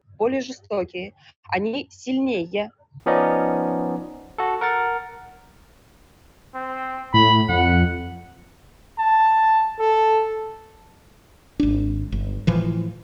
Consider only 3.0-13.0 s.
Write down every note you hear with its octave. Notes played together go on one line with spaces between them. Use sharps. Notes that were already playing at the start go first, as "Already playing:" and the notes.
F3 B3 C#4 D#4 D5 D#5
F#4 A4
A#4 F#5 A6
C4
A2 B5
F2 F#5
A5
A4
G#1 D4
G1
A2 E3 F3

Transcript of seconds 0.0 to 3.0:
более жестокие, они сильнее